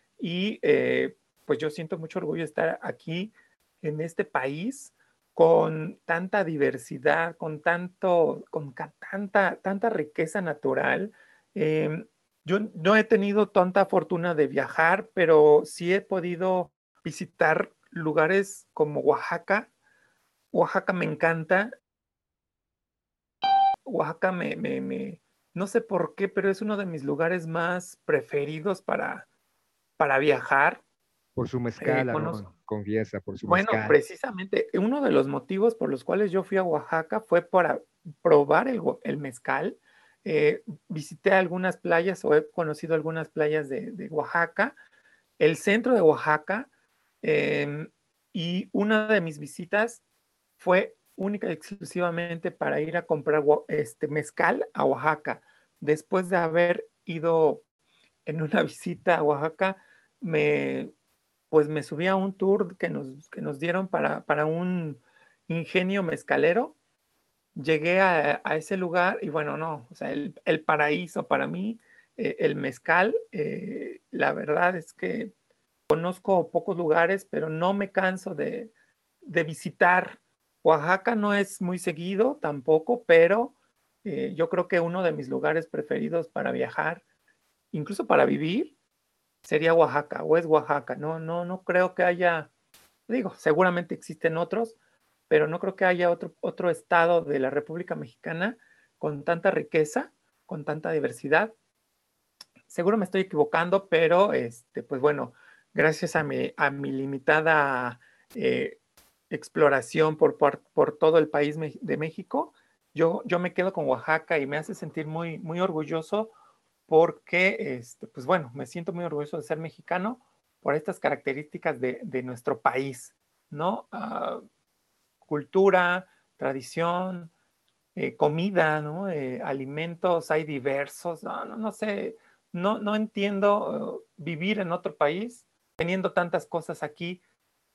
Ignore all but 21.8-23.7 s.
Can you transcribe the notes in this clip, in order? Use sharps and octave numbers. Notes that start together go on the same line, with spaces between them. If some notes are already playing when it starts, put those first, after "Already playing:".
G5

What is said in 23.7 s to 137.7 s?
Oaxaca me, me, me, no sé por qué, pero es uno de mis lugares más preferidos para, para viajar. Por su mezcal, eh, confiesa, por su Bueno, precisamente, uno de los motivos por los cuales yo fui a Oaxaca fue para probar el, el mezcal. Eh, visité algunas playas o he conocido algunas playas de, Oaxaca, el centro de Oaxaca, em, y una de mis visitas fue única y exclusivamente para ir a comprar este mezcal a Oaxaca. Después de haber ido en una visita a Oaxaca, me pues me subí a un tour que nos, que nos dieron para, para un ingenio mezcalero. Llegué a, ese lugar y bueno, no, o sea, el, paraíso para mí, eh, el mezcal, eh, la verdad es que conozco pocos lugares, pero no me canso de, de visitar. Oaxaca no es muy seguido tampoco, pero eh, yo creo que uno de mis lugares preferidos para viajar, incluso para vivir, sería Oaxaca o es Oaxaca. No, no, no creo que haya, digo, seguramente existen otros, pero no creo que haya otro, otro estado de la República Mexicana con tanta riqueza, con tanta diversidad. Seguro me estoy equivocando, pero este, pues bueno, gracias a mi, a mi limitada eh, exploración por, por, por, todo el país de México, yo, yo me quedo con Oaxaca y me hace sentir muy, muy orgulloso porque, este, pues bueno, me siento muy orgulloso de ser mexicano por estas características de, nuestro país, ¿no? Ah, cultura, tradición, eh, comida, ¿no? Eh, alimentos, hay diversos, no, no, sé, no, no entiendo uh, vivir en otro país teniendo tantas cosas aquí